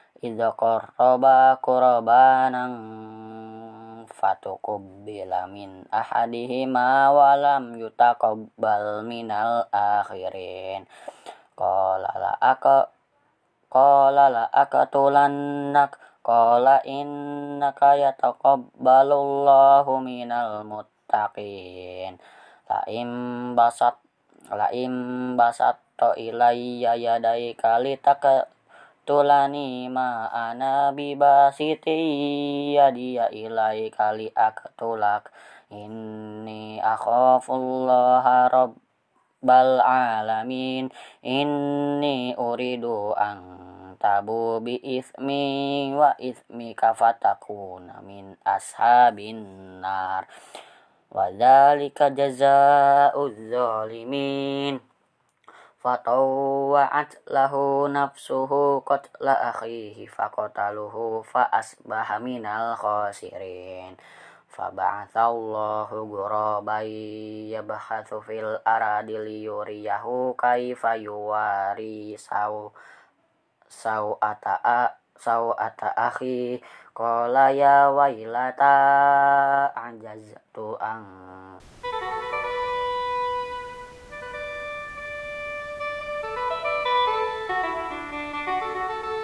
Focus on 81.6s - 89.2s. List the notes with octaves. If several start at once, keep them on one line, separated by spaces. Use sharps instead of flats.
B4
A4
F#4
A4
B4
D5
B4
D5
B4
D5
D5
D5
D5
A4
B4
E5
D5
B4
A4
F#4
E4
E4
D4
D4
D4
F#4
A4
F#4
A4
A4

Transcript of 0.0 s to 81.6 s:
idza qarraba qurbanan fatukubbila min ahadihima walam yutaqabbal minal akhirin. Qala la aka qala la qala innaka yataqabbalullahu minal muttaqin. La im basat la im basat to ilayya yadaika litaka tulani ma ana bibasiti yadiya ilai kali aktulak inni akhafullaha rabb rabbal alamin. Inni uridu an tabu bi ismi wa ismi kafatakuna min ashabin nar. Wa dzalika jazaa'uz zalimin fatawwa'at lahu nafsuhu qatla akhihi faqataluhu fa asbaha minal khasirin. Faba'athallahu ghuraban yabhathu fil aradi liyuriyahu kaifa yuwari saw sawata sawata akhi. Qala ya wailata anjaztu ang